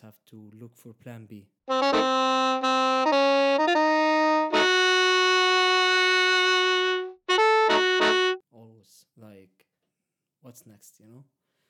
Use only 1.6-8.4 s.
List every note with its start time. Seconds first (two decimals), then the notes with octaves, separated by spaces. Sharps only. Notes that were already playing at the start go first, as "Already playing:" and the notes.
1.70 C4
1.82 C#4
1.93 D#3 A3 C4
2.63 C4
3.06 D#4
3.12 C#4
3.58 D#4
3.67 F4
3.75 D#4
4.53 A3 D#4 F#4
7.30 F#4
7.38 A4
7.69 A3 D#4 F#4
8.01 A3 D#4 F#4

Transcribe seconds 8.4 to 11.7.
Always like, what's next, you know?